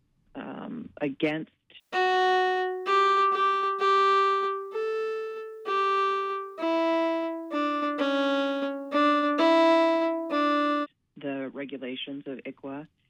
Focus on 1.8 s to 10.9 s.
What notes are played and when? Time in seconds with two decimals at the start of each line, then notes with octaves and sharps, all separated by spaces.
1.93 F#4
2.86 G4
3.32 G4
3.79 G4
4.73 A4
5.66 G4
6.59 E4
7.52 D4
7.99 C#4
8.92 D4
9.38 E4
10.31 D4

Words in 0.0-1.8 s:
um, against